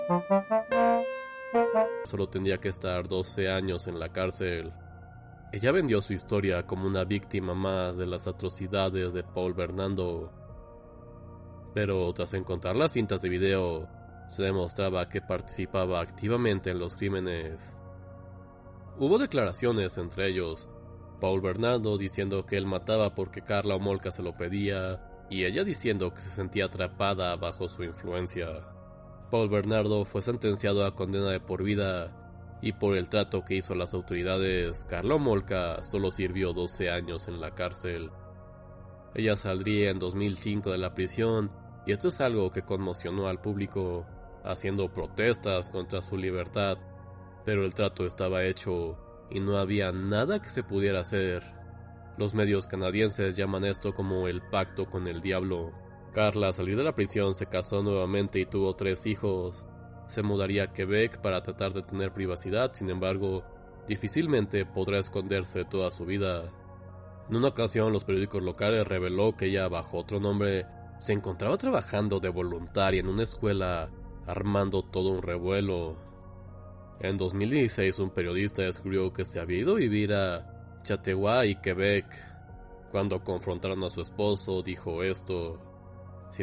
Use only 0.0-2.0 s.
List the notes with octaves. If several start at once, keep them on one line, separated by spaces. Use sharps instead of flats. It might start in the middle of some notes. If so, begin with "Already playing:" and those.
Already playing: D5
F3
G3
A3
A#3 C5
A#3 A#4
A3